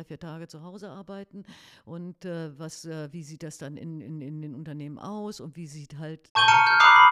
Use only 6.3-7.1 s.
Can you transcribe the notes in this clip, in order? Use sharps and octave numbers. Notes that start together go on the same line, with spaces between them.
A5 C#6 G6 D#7 G7
A5 A#5 F6 C#7 D#7
F6 G6
A#5 B5 D6 D#6 F#6 C7
B5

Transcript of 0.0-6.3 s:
vier Tage zu Hause arbeiten. Und äh, was, äh, wie sieht das dann in, in, in den Unternehmen aus und wie sieht halt